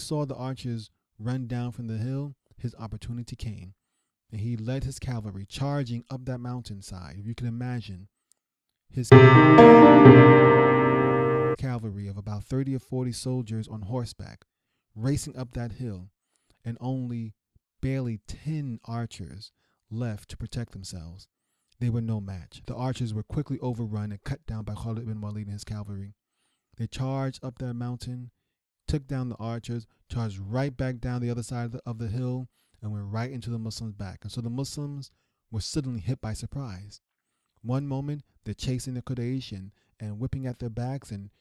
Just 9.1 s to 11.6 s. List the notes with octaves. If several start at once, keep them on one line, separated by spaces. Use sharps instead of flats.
C3
D#3
A#3
D4
C3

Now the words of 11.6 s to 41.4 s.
cavalry of about 30 or 40 soldiers on horseback racing up that hill, and only barely 10 archers left to protect themselves. They were no match. The archers were quickly overrun and cut down by Khalid ibn Walid and his cavalry. They charged up that mountain, took down the archers, charged right back down the other side of the, of the hill, and went right into the Muslims' back. And so the Muslims were suddenly hit by surprise. One moment they're chasing the Quraysh and, whipping at their backs and